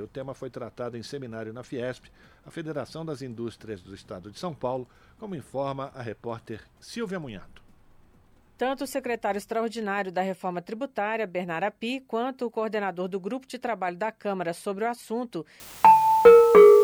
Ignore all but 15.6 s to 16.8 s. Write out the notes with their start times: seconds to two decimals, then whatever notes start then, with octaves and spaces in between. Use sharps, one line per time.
15.85 A5
16.25 A#4
16.55 G#4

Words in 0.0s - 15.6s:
O tema foi tratado em seminário na Fiesp, a Federação das Indústrias do Estado de São Paulo, como informa a repórter Silvia Munhato. Tanto o secretário extraordinário da reforma tributária, Bernardo Api, quanto o coordenador do grupo de trabalho da Câmara sobre o assunto,